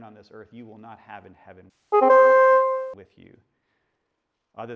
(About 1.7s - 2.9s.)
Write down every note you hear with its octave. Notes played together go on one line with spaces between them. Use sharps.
G#4
C4
C5